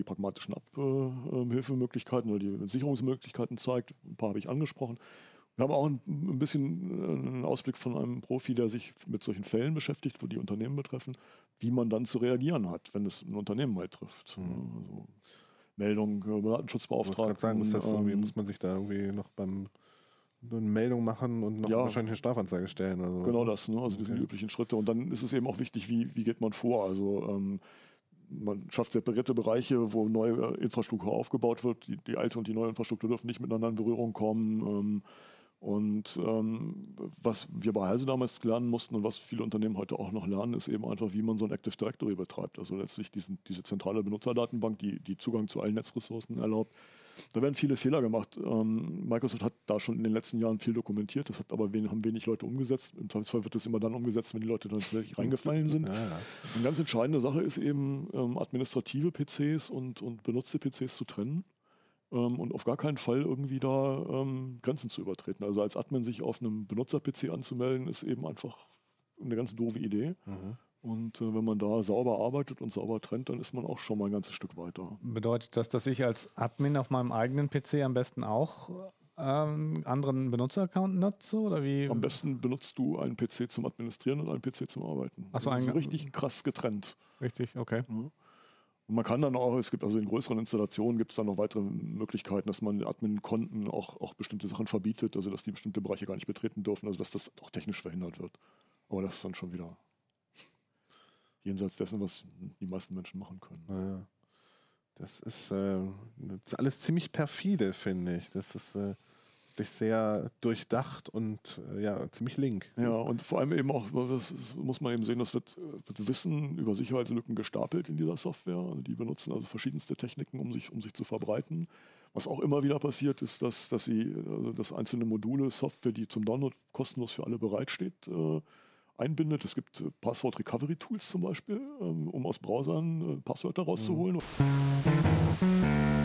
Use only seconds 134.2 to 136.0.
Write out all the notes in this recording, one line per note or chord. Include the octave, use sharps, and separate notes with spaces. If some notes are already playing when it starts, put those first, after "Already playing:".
C#3
D3 E3
F2 G#2 D#3 E3
F#3
D2